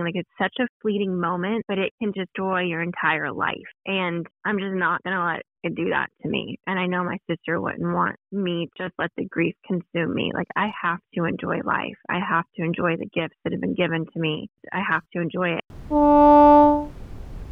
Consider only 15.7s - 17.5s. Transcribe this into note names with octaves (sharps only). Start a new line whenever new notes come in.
D4